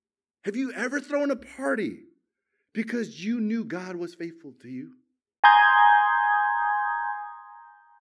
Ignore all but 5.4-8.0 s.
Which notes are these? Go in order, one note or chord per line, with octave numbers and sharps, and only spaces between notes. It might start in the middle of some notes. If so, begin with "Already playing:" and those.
G#5 A#5 C6 D#6 G6 G#6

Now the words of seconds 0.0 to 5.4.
Have you ever thrown a party because you knew God was faithful to you?